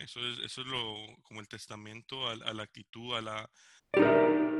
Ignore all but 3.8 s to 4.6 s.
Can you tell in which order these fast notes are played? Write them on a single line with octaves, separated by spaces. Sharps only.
D5 G4 D#4 A#4 E5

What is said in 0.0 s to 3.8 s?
Eso es, eso es lo, como el testamento a, a la actitud, a la,